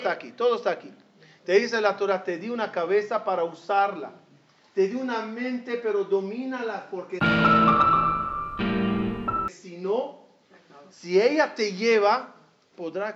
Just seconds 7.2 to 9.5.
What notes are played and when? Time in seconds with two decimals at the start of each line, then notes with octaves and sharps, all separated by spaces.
7.21 E3 A3 E4 A#4 D5 F6
7.45 E6
7.68 D6
7.80 E6
7.93 D6
8.59 A2 G3 A#3
9.28 E6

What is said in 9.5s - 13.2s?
si no, si ella te lleva, podrá